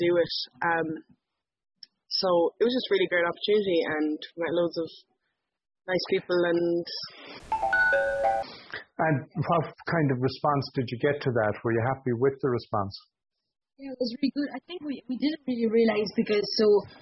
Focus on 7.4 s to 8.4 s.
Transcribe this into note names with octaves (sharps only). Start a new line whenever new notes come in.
A5
E5 G5
F#6
C#5 G6
E5 G5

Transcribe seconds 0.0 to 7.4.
do it. Um, so it was just really great opportunity, and met loads of nice people and.